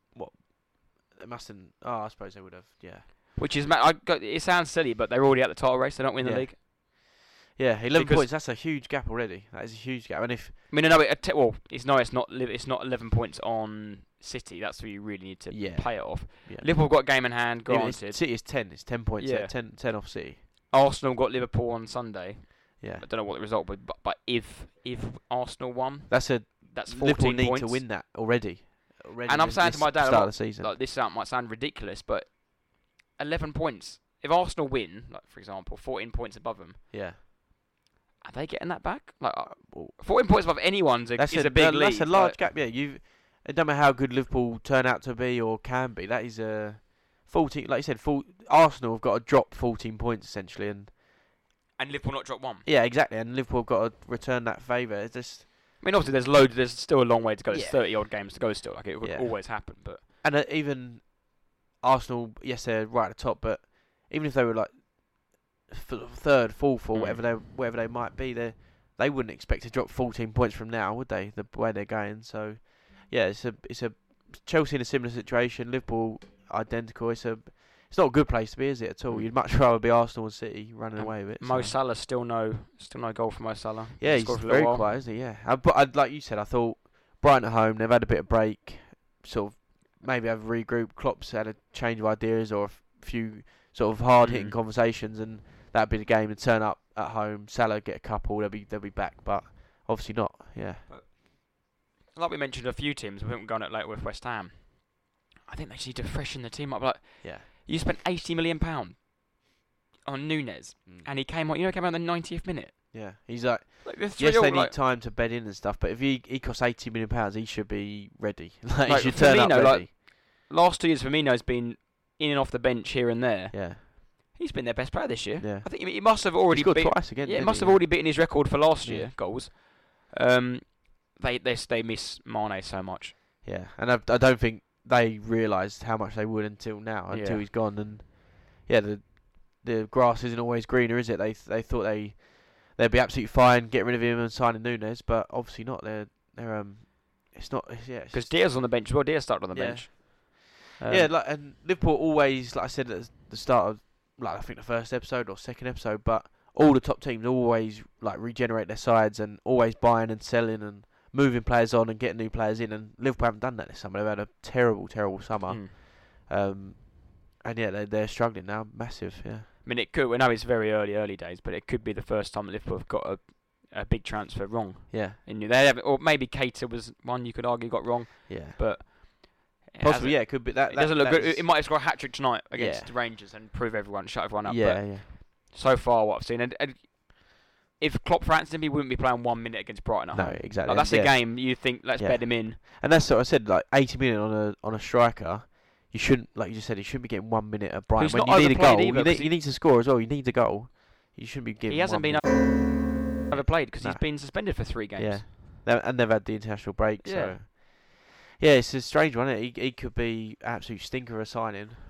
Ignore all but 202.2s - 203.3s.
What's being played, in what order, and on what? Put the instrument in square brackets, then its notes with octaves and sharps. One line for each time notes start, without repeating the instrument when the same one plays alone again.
[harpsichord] D2 C#3 C4 C5 F#5 B5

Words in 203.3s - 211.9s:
overplayed because he's been suspended for three games. Yeah, and they've had the international break. Yeah. So yeah, it's a strange one. It? He he could be absolute stinker of a signing,